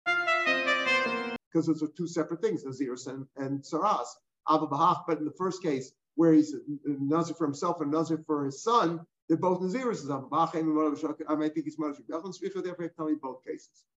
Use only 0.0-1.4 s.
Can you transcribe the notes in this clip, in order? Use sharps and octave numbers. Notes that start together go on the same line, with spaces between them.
F4 F5
E5
C4 D#5
D5
B3 C5
A#3